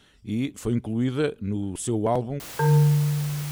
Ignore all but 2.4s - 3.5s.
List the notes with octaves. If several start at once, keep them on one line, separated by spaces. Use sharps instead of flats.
D3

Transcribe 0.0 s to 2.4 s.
e foi incluída no seu álbum